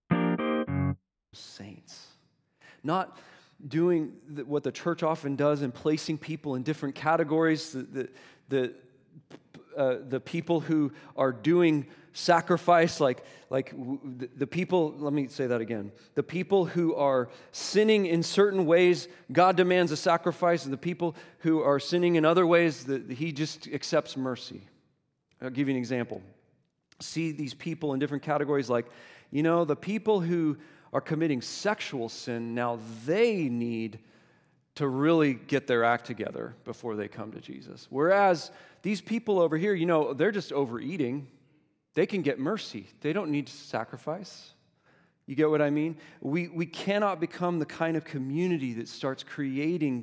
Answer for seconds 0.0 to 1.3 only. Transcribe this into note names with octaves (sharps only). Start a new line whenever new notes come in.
F3 A#3 D4 G4 A#4
A#3 D#4 G4 C5
F#2 C#3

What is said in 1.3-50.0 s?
saints. Not doing what the church often does in placing people in different categories, the, the, the, uh, the people who are doing sacrifice, like, like the people, let me say that again. The people who are sinning in certain ways, God demands a sacrifice, and the people who are sinning in other ways, the, He just accepts mercy. I'll give you an example. See these people in different categories, like, you know, the people who are committing sexual sin, now they need to really get their act together before they come to Jesus. Whereas these people over here, you know, they're just overeating they can get mercy. They don't need to sacrifice. You get what I mean? We, we cannot become the kind of community that starts creating